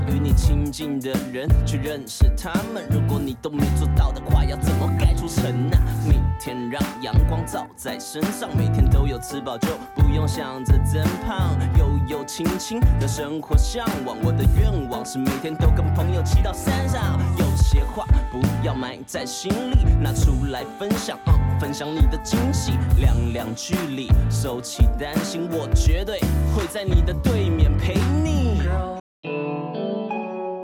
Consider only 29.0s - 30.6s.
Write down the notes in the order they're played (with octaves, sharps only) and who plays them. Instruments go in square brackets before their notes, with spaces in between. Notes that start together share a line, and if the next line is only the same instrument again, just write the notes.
[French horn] D3 [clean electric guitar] E3 B3
[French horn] G3 [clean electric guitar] A3
[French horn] F#3 [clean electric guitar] G#5